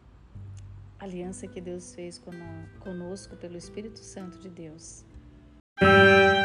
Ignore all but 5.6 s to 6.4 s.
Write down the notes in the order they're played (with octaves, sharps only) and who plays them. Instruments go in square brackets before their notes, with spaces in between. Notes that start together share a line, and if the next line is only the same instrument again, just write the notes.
[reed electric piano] F2 G#2 E6 [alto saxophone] G3 [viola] G5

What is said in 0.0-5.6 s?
aliança que Deus fez conosco pelo Espírito Santo de Deus,